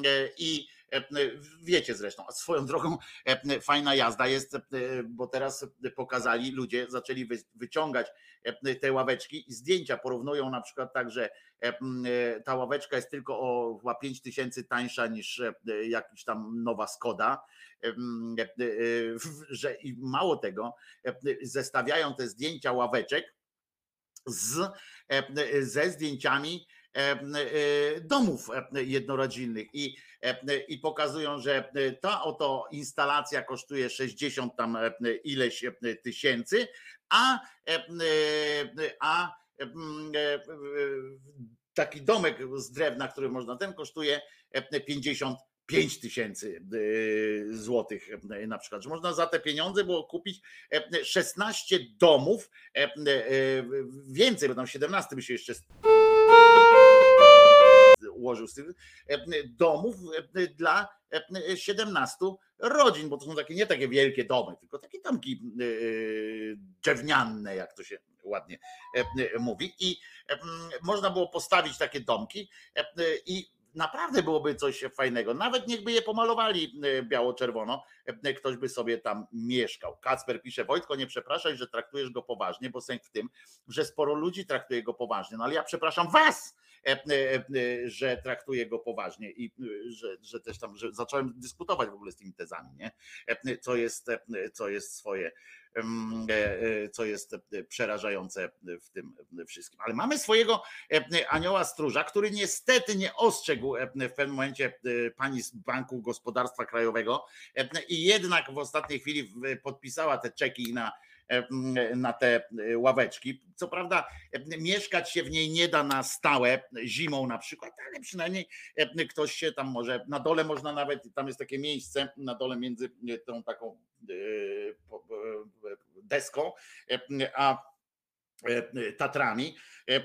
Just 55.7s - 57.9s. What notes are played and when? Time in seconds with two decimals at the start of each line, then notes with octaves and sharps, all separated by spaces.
55.85 A4
56.30 A#4
56.74 C5
57.19 D5
57.63 C5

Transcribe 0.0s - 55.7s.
i e, wiecie zresztą, swoją drogą fajna jazda jest, bo teraz pokazali, ludzie zaczęli wyciągać te ławeczki i zdjęcia porównują na przykład tak, że ta ławeczka jest tylko o chyba 5 tysięcy tańsza niż jakiś tam nowa Skoda, że i mało tego, zestawiają te zdjęcia ławeczek z, ze zdjęciami domów e, jednorodzinnych. I, i pokazują, że ta oto instalacja kosztuje 60 tam ileś tysięcy, a, a taki domek z drewna, który można ten kosztuje 50 5 tysięcy y, złotych y, na przykład, że można za te pieniądze było kupić 16 e, domów, e, e, więcej, bo tam 17 by się jeszcze